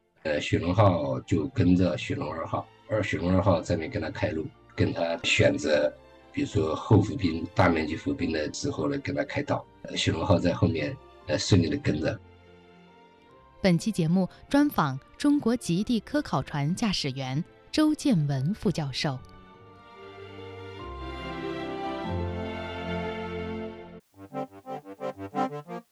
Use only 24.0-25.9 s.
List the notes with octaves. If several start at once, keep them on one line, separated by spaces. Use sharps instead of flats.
G2
D3 G3 C4
G2
D3 G3 C4
G2
D3 G3 C4
G2
D3 G3 C4
D3
F3 A#3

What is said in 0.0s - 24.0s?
呃，雪龙号就跟着雪龙二号，而雪龙二号在面跟他开路，跟他选择。比如说后伏兵大面积伏兵的时候呢，跟他开道，雪龙号在后面呃顺利的跟着。本期节目专访中国极地科考船驾驶员周建文副教授。